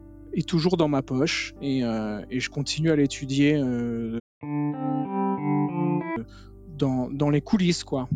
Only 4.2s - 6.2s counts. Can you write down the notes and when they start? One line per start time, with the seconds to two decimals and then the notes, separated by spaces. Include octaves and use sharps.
4.43 D3
4.74 C4
5.05 G3
5.38 D3
5.69 F3
6.01 E4